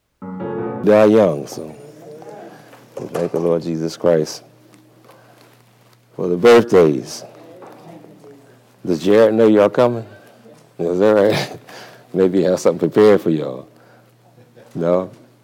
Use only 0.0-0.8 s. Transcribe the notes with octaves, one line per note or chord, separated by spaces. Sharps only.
F#2
C#3 F3 A3 C#4
B2